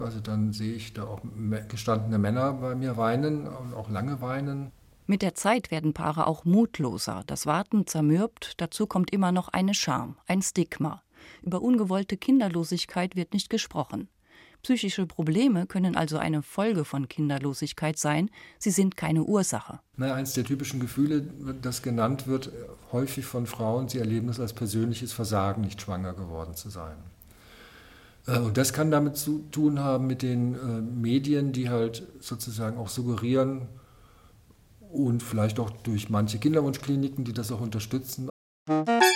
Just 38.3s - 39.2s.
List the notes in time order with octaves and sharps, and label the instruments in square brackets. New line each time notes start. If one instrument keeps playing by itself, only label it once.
[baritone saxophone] D#3
A#3
[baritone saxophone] F#4 [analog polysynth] A5 G#6 D7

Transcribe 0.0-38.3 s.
Also dann sehe ich da auch gestandene Männer bei mir weinen und auch lange weinen. Mit der Zeit werden Paare auch mutloser, das Warten zermürbt, dazu kommt immer noch eine Scham, ein Stigma. Über ungewollte Kinderlosigkeit wird nicht gesprochen. Psychische Probleme können also eine Folge von Kinderlosigkeit sein, sie sind keine Ursache. Na, eins der typischen Gefühle, das genannt wird, häufig von Frauen, sie erleben es als persönliches Versagen, nicht schwanger geworden zu sein. Äh, und das kann damit zu tun haben mit den äh, Medien, die halt sozusagen auch suggerieren, und vielleicht auch durch manche Kinderwunschkliniken, die das auch unterstützen.